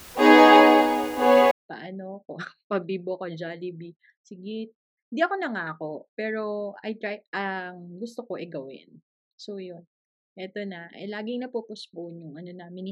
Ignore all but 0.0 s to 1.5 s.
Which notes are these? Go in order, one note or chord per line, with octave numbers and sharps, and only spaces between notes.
B3 D#4 G#4 C#5
B3 G#4 C#5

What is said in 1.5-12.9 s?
paano ko, pabibo ko, Jollibee, sige, di ako nangako, pero I try, ang gusto ko i-gawin. So, yun eto na, eh, laging napopostpone yung ano namin